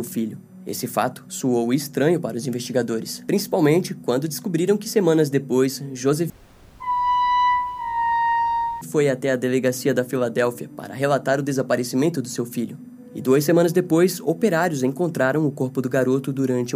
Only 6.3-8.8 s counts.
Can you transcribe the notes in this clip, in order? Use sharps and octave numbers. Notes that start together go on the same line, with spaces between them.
B5
A#5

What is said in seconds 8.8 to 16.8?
foi até a delegacia da Filadélfia para relatar o desaparecimento do seu filho. E duas semanas depois, operários encontraram o corpo do garoto durante